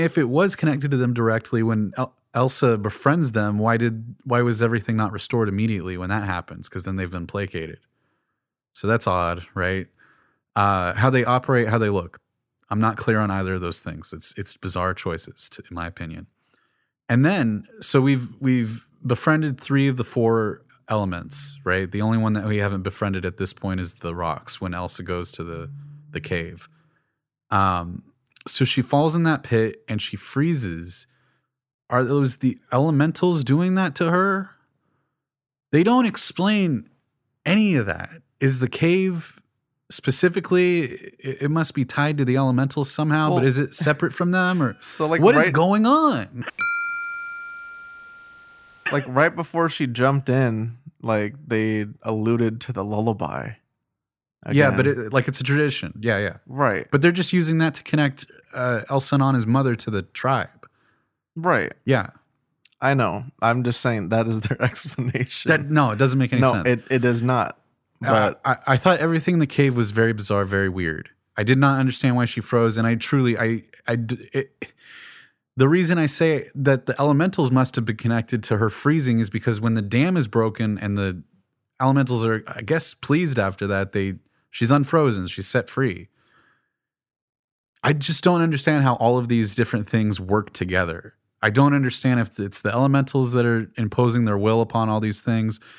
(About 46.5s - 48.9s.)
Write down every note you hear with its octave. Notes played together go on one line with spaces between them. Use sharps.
F6 D7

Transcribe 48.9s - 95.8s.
like right before she jumped in, like they alluded to the lullaby. Yeah, but it, like it's a tradition. Yeah, yeah. right. But they're just using that to connect uh, El Sanon, his mother, to the tribe. Right. Yeah. I know. I'm just saying that is their explanation. That no, it doesn't make any sense. no, sense. it, it is not. But Uh, I, I thought everything in the cave was very bizarre, very weird. I did not understand why she froze, and I truly, I, I, it, the reason I say that the elementals must have been connected to her freezing is because when the dam is broken and the elementals are, I guess, pleased after that, they, she's unfrozen, she's set free. I just don't understand how all of these different things work together. I don't understand if it's the elementals that are imposing their will upon all these things,